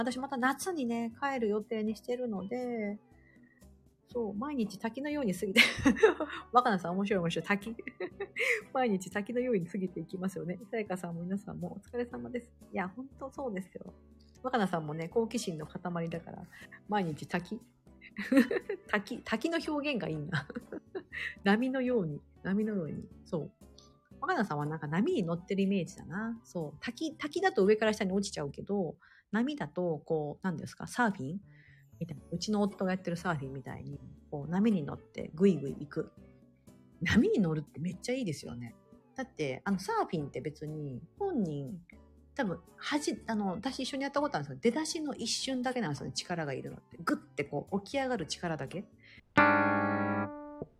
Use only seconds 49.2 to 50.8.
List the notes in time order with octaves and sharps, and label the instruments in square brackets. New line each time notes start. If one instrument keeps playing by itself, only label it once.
[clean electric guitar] G#2 G3 C#4 [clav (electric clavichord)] D4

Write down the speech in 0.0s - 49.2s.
私また夏にね、帰る予定にしてるので、そう、毎日滝のように過ぎて若菜さん面白い面白い。滝。毎日滝のように過ぎていきますよね。さやかさんも皆さんもお疲れ様です。いや、ほんとそうですよ。若菜さんもね、好奇心の塊だから、毎日滝滝、滝の表現がいいな。波のように、波のように。そう。若菜さんはなんか波に乗ってるイメージだな。そう。滝、滝だと上から下に落ちちゃうけど、波だと、こう、何ですか、サーフィン？みたいな。うちの夫がやってるサーフィンみたいに、こう、波に乗ってぐいぐい行く。波に乗るってめっちゃいいですよね。だって、あの、サーフィンって別に、本人、多分、はじ、あの、私一緒にやったことあるんですけど、出だしの一瞬だけなんですよね、力がいるのって。ぐってこう、起き上がる力だけ。